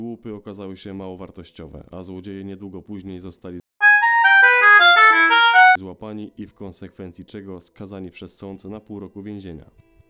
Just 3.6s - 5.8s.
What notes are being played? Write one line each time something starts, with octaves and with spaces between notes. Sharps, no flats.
G#5
A#5
G5
B4
G#4
F5
A4
E4
A#4
F#5